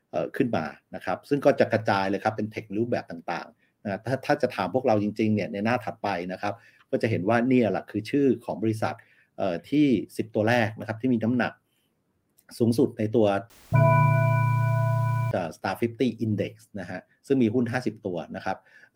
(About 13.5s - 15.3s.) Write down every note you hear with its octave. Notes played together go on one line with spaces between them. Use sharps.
A#2 D3 E5 B5 F#6 D7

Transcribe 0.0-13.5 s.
ขึ้นมา นะครับ ซึ่งก็จะกระจายเลยครับ เป็น tech รูปแบบต่างๆนะถ้าถ้าจะถามพวกเราจริงๆเนี่ยในหน้าถัดไปนะครับ ก็จะเห็นว่านี่แหละคือชื่อของบริษัท ที่ 10 ตัวแรกนะครับที่มีน้ำหนัก สูงสุดในตัว